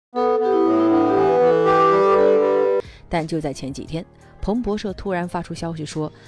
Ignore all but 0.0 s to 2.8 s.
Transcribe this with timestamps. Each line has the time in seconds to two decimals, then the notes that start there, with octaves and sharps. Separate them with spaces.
0.15 B3 A4
0.40 B3
0.45 G4
0.53 E4
0.65 A2
0.80 E4
0.90 B3 D4
1.10 G4
1.16 E3
1.27 B4
1.40 E3
1.47 A4
1.65 G4 B4
1.91 G3
2.03 A4
2.11 B4
2.16 D3 A4
2.40 G3 B4